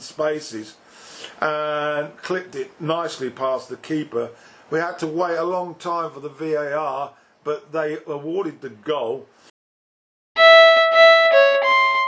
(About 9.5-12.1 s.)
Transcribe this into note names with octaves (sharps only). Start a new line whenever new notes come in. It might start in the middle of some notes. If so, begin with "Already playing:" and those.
E5
E5
C#5
C6